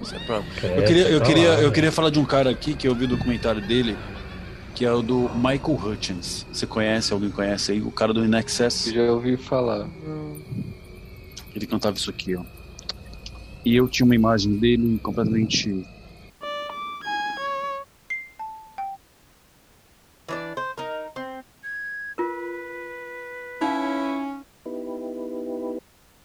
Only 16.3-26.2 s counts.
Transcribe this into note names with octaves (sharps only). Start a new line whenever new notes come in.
D5
D6
G#5 G#6
C#5
C7
A5
G5
E3 D4 D5
C5
D#4 A#4
C4
G#6
F4 A#4 B4
C#4 D#4 E4 F5
B3 D#4 E4 G4 B4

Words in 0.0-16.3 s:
Isso é pra- Credo, Eu queria, eu, tá queria, lá, eu velho. queria falar de um cara aqui que eu vi o documentário dele, que é o do Michael Hutchins. Você conhece? Alguém conhece aí? O cara do In Excess. Já ouvi falar. Ele cantava isso aqui, ó. E eu tinha uma imagem dele completamente.